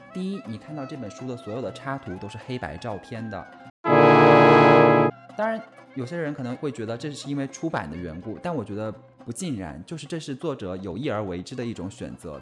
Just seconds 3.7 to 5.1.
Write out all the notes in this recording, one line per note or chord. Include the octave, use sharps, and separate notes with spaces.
A#2 D3 D#3 E4 G#4